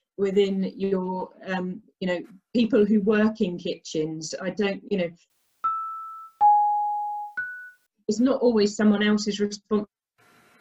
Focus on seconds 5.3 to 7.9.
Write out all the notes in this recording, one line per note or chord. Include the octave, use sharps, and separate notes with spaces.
E6
G#5
F#6